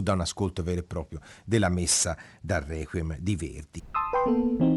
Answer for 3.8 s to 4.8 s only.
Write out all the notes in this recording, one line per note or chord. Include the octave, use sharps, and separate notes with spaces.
A5 C6 D#6 E6
B4 G5 C6
A#3 B3 A4
E3 C4 D#4